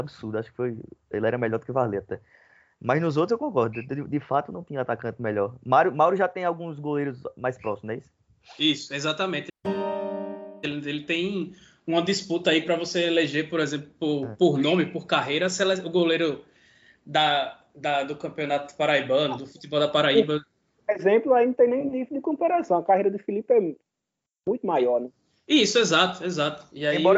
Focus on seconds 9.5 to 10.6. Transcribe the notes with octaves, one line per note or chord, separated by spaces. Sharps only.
G3 G#3 D4 D#5 A5 A#5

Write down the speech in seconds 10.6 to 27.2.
ele, ele tem uma disputa aí para você eleger, por exemplo, por, é. por nome, por carreira, o goleiro da da, do campeonato paraibano, do futebol da Paraíba. Exemplo, aí não tem nem nível de comparação. A carreira do Felipe é muito maior, né? Isso, exato, exato. E aí, Embora